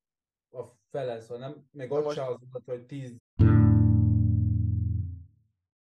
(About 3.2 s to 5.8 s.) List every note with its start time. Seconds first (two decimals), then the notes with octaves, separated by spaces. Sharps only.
3.39 F2 A2 D3